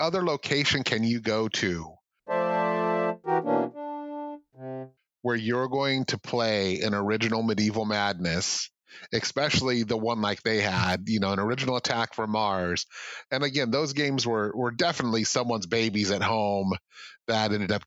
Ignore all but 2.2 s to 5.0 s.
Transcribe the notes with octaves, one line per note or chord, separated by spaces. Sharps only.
F3 A3 C5 D5 E5 A5
E3 F#4 G4 A#4
B2 E3 A#3 C#4 D4
D4
C3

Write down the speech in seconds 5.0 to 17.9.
where you're going to play an original Medieval Madness? Especially the one like they had, you know, an original attack from Mars. And again, those games were were definitely someone's babies at home that ended up